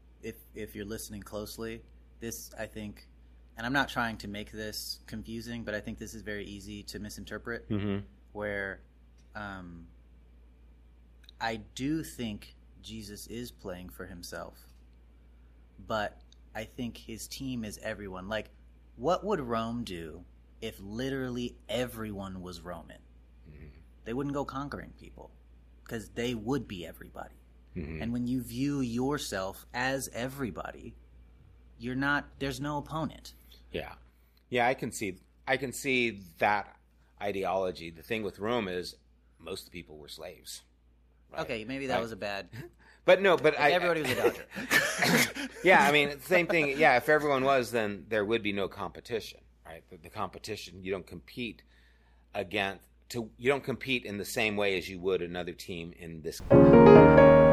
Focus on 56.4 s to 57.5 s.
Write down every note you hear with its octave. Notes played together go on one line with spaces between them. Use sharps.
D#2 C#3 F3 C#4 C#5
A#3 A#4
G#4
D#2 D#3 A#3 C#4 A#4
C#4 C#5